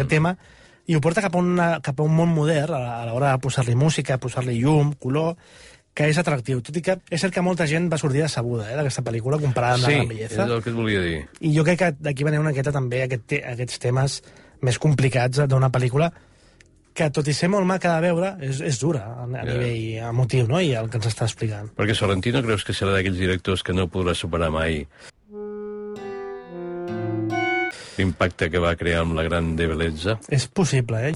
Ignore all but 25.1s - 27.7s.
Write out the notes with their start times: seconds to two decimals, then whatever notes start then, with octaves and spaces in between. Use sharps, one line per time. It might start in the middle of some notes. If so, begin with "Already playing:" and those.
25.26 G#3
25.96 B3 G4
26.40 F3
26.88 A2
27.30 F4 F#5